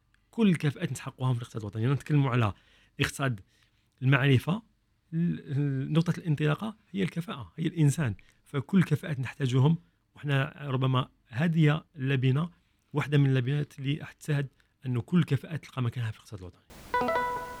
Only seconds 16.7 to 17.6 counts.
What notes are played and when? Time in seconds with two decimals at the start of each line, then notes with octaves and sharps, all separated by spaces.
16.94 B4
17.01 B3
17.08 E5
17.15 B4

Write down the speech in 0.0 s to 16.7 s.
كل الكفاءات نسحقوها في الاقتصاد الوطني. نتكلموا على اقتصاد المعرفة. ال- ال- نقطة الانطلاقة هي الكفاءة هي الإنسان. فكل الكفاءات نحتاجهم وحنا ربما هذه اللبنة واحدة من اللبنات اللي تساعد انه كل الكفاءات تلقى مكانها في الاقتصاد الوطني.